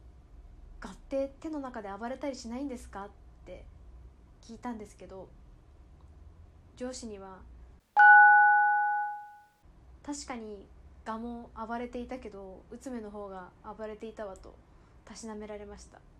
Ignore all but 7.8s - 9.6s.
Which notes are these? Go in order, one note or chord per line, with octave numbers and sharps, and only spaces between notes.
G#5 F#6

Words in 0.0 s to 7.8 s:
「蛾って手の中で暴れたりしないんですか?」って聞いたんですけど上司には